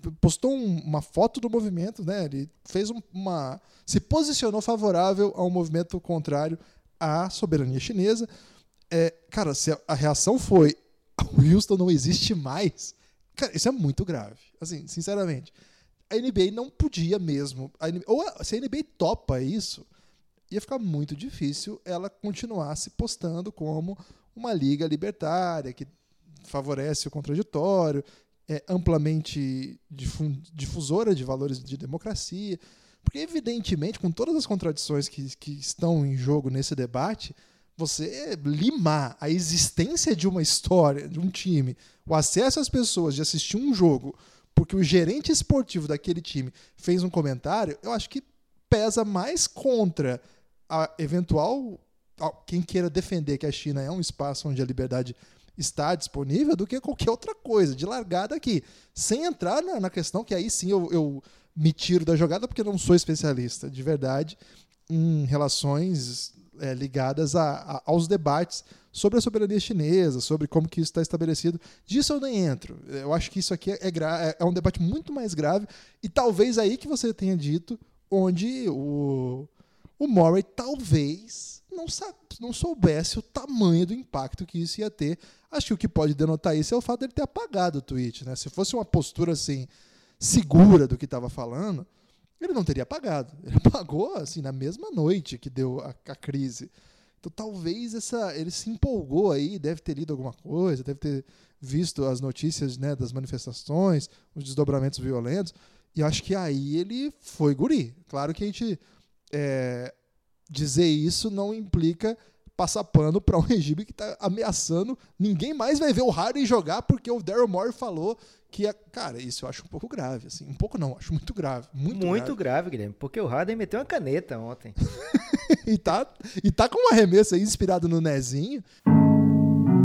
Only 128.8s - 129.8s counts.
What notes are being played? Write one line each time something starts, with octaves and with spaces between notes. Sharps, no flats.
G#2 D#3 A3 C#4
C3 F#3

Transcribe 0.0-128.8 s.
postou um- uma foto do movimento, né? Ele fez um- uma se posicionou favorável ao movimento contrário à soberania chinesa. É, cara, se a, a reação foi o Houston não existe mais, cara, isso é muito grave. Assim, sinceramente, a NBA não podia mesmo. a NBA ou a- se a NBA topa isso, ia ficar muito difícil ela continuar se postando como uma liga libertária que favorece o contraditório, é amplamente difusora de valores de democracia. Porque, evidentemente, com todas as contradições que, que estão em jogo nesse debate, você limar a existência de uma história, de um time, o acesso às pessoas de assistir um jogo, porque o gerente esportivo daquele time fez um comentário, eu acho que pesa mais contra a eventual quem queira defender que a China é um espaço onde a liberdade está disponível do que qualquer outra coisa, de largada aqui. Sem entrar na, na questão que aí sim eu, eu me tiro da jogada porque não sou especialista de verdade em relações é, ligadas a- a- aos debates sobre a soberania chinesa, sobre como que isso está estabelecido. Disso eu nem entro. Eu acho que isso aqui é, gra- é- é um debate muito mais grave e talvez aí que você tenha dito onde o, o Murray talvez não, não soubesse o tamanho do impacto que isso ia ter. Acho que o que pode denotar isso é o fato dele ter apagado o tweet. Né? Se fosse uma postura assim segura do que estava falando, ele não teria apagado. Ele apagou assim na mesma noite que deu a, a crise. Então talvez essa ele se empolgou aí, deve ter lido alguma coisa, deve ter visto as notícias né, das manifestações, os desdobramentos violentos, e acho que aí ele foi guri. Claro que a gente é, dizer isso não implica passar pano para um regime que está ameaçando. Ninguém mais vai ver o Harden jogar porque o Daryl Morey falou que é. Cara, isso eu acho um pouco grave. Assim. Um pouco não, acho muito grave. Muito, Muito, grave. grave. Guilherme, porque o Harden meteu uma caneta ontem. e, tá, e tá com um arremesso aí inspirado no Nezinho